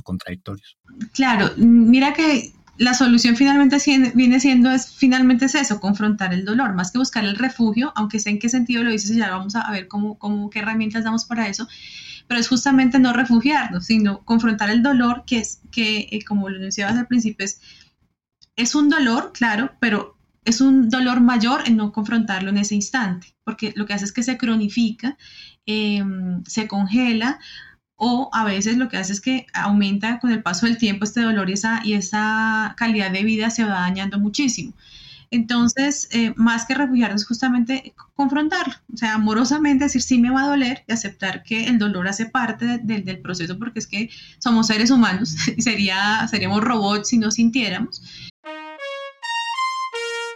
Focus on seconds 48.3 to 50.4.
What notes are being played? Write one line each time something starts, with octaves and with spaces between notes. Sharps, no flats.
D#4
C#5
A#5
C6
A#4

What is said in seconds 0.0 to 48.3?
o contradictorios. Claro, mira que la solución finalmente viene siendo es finalmente es eso, confrontar el dolor, más que buscar el refugio, aunque sé en qué sentido lo dices, ya vamos a ver cómo, cómo qué herramientas damos para eso, pero es justamente no refugiarnos, sino confrontar el dolor, que es que, eh, como lo decías al principio, es, es un dolor, claro, pero es un dolor mayor en no confrontarlo en ese instante, porque lo que hace es que se cronifica, em, se congela, o a veces lo que hace es que aumenta con el paso del tiempo este dolor y esa, y esa calidad de vida se va dañando muchísimo. Entonces, eh, más que refugiarnos, justamente confrontarlo, o sea, amorosamente decir sí me va a doler y aceptar que el dolor hace parte del proceso porque es que somos seres humanos y sería, seríamos robots si no sintiéramos.